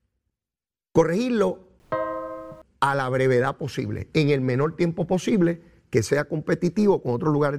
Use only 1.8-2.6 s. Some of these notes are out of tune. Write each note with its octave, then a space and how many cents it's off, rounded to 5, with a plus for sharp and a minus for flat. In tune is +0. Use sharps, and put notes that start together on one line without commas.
E4 -45 C5 +0 D#5 +20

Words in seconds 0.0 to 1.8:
Corregirlo